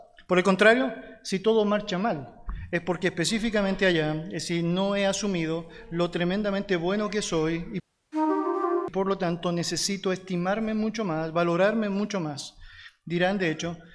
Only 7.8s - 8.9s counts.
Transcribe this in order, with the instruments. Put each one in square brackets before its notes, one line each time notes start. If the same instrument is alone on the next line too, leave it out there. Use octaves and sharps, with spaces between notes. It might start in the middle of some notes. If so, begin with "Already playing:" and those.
[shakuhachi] D#4
G4
F4
G4
F4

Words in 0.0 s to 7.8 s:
Por el contrario, si todo marcha mal, es porque específicamente allá, es decir, no he asumido lo tremendamente bueno que soy y